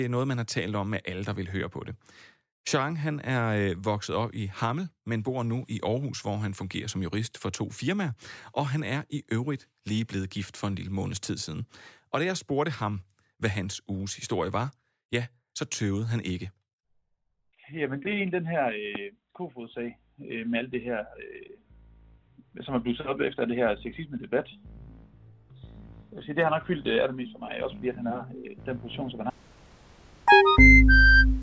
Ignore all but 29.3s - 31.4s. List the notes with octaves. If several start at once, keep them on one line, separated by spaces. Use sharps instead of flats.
G4 G#5 A#5
D#6
G#1 C4 C7
G6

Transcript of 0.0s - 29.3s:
er noget, man har talt om med alle, der vil høre på det. Jean, han er øh, vokset op i Hammel, men bor nu i Aarhus, hvor han fungerer som jurist for to firmaer, og han er i øvrigt lige blevet gift for en lille måneds tid siden. Og da jeg spurgte ham, hvad hans uges historie var, ja, så tøvede han ikke. Jamen, det er en den her øh, Kofod-sag, øh, med alt det her, øh, som er blevet op efter det her sexisme-debat. Jeg vil sige, det har nok fyldt øh, allermest for mig, også fordi at han har øh, den position, som han